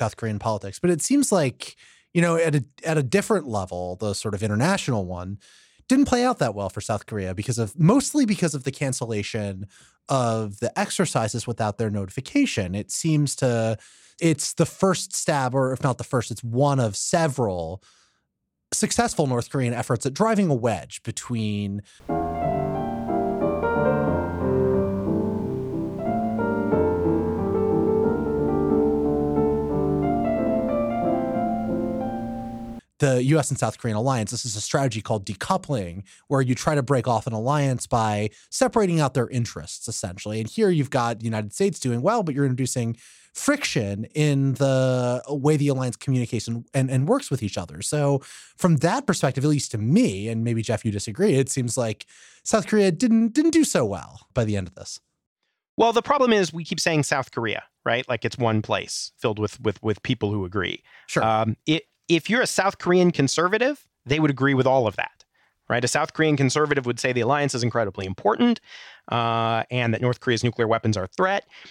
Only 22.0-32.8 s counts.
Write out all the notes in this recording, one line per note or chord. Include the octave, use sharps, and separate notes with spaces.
E2 F5
F5
D3 G3 E5
A#2 G5
G3 A#3 E4 F5
E2 D5
A#4
D3 A3 D5
C5
F2
C3 G3 C4
G2 D5
E3 A3
C3
E3 G3
E5
A2 F5
G3 A#3 D4 A#4
F2 A4
E3 A#3
G2 G4
A4
E3 A#3 G4
A4
D2 A#4
A4
D3 F3 A#3 D4
G4
D2 A4
D3 A3
D2 A4
D3 G3 D4
A#2 F5
E5
A3 C4 E4
E5
A#2 D5
F5
F3 C4 E4
G5
A2 F5
F3 C4 E4
A#2 G5